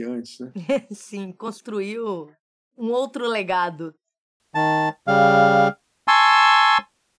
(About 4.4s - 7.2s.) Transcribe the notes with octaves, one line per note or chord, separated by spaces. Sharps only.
D#3 A5
C#3 G3 F5
G#5 A5 C6 C#6 E6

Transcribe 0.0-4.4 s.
antes. Né? Sim, construiu um outro legado.